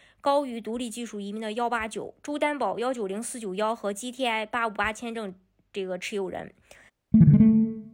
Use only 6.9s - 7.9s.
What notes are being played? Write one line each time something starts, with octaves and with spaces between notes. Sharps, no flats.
A3
E3
D3
G#3
A3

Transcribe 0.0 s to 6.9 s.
高于独立技术移民的幺八九、州担保幺九零四九幺和 GTI 八五八签证 这个持有人。